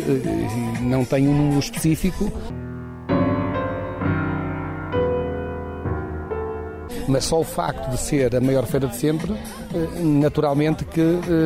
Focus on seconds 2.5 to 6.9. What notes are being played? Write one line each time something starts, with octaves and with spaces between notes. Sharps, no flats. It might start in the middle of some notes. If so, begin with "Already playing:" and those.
Already playing: E2 B2
G#1 F#2 D3 F3 C#5
C5
F#1 F#2 D#3
E1 E2 C#3 B4
E1 D#2 D#3
A4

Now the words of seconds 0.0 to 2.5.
Uh, não tem um número específico,